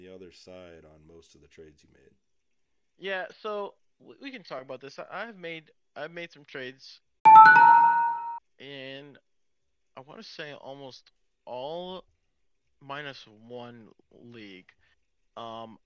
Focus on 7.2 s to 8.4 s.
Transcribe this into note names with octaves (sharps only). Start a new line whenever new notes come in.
A5
E6
F#6
A#5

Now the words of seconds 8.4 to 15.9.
and I want to say almost all minus one league. Um,